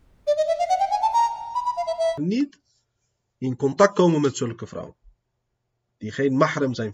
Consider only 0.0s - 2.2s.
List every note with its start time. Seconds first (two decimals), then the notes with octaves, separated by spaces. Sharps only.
0.27 D5
0.37 D#5
0.48 E5
0.59 F5
0.69 F#5
0.80 G5
0.91 G#5
1.02 A5
1.13 A#5
1.55 B5
1.66 B5
1.77 F5
1.87 E5
1.98 E5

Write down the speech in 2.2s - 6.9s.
niet in contact komen met zulke vrouwen. Die geen mahram zijn